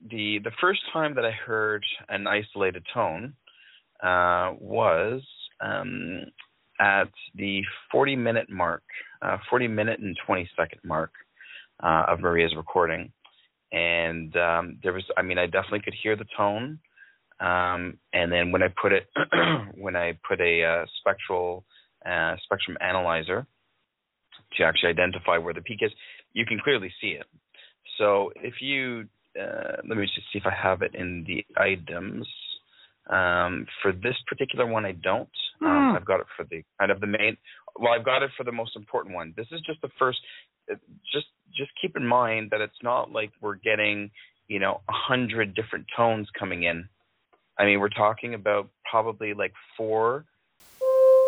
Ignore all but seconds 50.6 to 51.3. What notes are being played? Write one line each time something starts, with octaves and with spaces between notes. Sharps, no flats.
C5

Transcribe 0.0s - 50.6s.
the the first time that I heard an isolated tone uh, was um, at the 40 minute mark, uh, 40 minute and 20 second mark uh, of Maria's recording. And um, there was, I mean, I definitely could hear the tone. Um, and then when I put it, when I put a uh, spectral uh, spectrum analyzer to actually identify where the peak is, you can clearly see it. So if you, uh, let me just see if I have it in the items. Um, for this particular one, I don't. Um, mm. I've got it for the kind of the main. Well, I've got it for the most important one. This is just the first just just keep in mind that it's not like we're getting you know a hundred different tones coming in. I mean, we're talking about probably like four